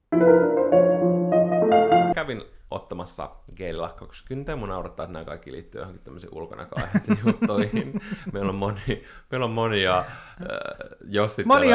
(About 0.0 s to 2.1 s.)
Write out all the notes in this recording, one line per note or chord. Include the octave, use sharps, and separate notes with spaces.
F3 E4
B4
A#4
D4
C5
F3 C#5
F3
F3 D#5
D#5
A3
F5
F3 F5